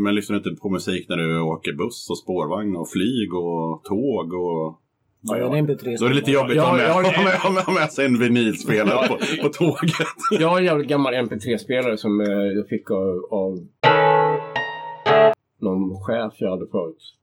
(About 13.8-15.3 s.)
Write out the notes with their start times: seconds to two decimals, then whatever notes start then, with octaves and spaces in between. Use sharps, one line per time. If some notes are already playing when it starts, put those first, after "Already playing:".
13.84 D#3 C#4 A4 B4
14.56 A#5
15.06 A2 D3 A3 G#4